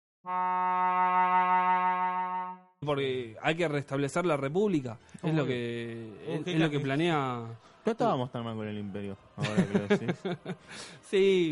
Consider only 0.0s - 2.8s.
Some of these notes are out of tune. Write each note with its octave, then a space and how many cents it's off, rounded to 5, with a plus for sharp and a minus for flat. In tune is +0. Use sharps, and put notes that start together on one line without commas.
F#3 -25